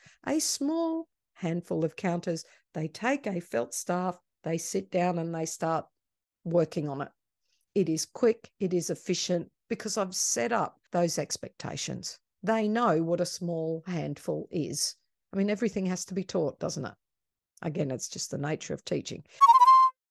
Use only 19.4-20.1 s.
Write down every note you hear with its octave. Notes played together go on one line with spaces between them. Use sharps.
C#6
A#5
C6
B5
C6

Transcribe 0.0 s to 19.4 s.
a small handful of counters. They take a felt staff, they sit down and they start working on it. It is quick, it is efficient, because I've set up those expectations. They know what a small handful is. I mean, everything has to be taught, doesn't it? Again, it's just the nature of teaching.